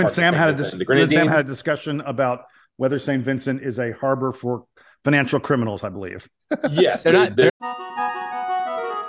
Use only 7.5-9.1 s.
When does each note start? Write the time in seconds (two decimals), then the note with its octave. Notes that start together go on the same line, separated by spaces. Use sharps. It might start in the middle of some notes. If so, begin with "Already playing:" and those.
7.62 B3 A#5
7.79 F#4
7.97 B3 G#5
8.08 A#5
8.15 F#4 G#5
8.31 B3 F#5
8.49 F#4
8.66 B3 E5
8.77 A#4
8.83 F#4
8.89 G#4